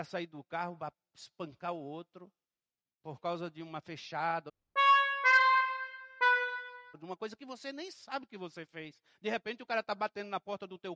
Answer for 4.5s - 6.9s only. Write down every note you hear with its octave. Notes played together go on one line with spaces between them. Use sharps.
C#5
C5
B4